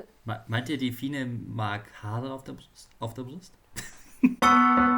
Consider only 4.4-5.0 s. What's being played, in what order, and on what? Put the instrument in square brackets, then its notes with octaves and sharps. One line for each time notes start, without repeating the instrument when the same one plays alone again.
[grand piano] B3 [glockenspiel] A5 C#6 E6 A6 C#7
[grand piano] B3